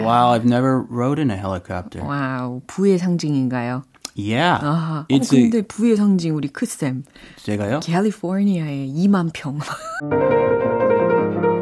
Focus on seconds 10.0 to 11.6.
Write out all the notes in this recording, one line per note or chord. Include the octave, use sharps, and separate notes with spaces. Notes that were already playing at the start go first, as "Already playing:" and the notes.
Already playing: D3
C2 A#4
C5
A#2 A#4
C5
C2 A#4
A#2 C5
A#4
G#2 C5
A#4
F3 C5
A#4
G#2
F3
A#4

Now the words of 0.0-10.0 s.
Wow, I've never rode in a helicopter. 와우, 부의 상징인가요? Yeah. 아하. 어, 근데 부의 상징 우리 크쌤. 제가요? 캘리포니아에 2만 평.